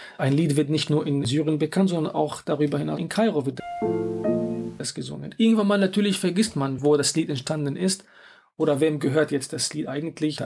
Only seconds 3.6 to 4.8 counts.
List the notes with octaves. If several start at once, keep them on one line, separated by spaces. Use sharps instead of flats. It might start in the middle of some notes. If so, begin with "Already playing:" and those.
Already playing: F5
A2 F3 A3
A#2 F3 A3 D#5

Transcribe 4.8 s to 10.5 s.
das gesungen. Irgendwann mal natürlich vergisst man, wo das Lied entstanden ist oder wem gehört jetzt das Lied eigentlich.